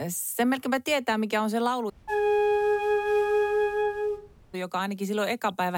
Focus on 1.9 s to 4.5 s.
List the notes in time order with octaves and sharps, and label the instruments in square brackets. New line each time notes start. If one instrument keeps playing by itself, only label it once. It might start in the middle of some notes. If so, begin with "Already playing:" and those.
[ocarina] G#4 [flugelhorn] G#5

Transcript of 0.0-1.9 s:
sen melkeinpä tietää, mikä on se laulu,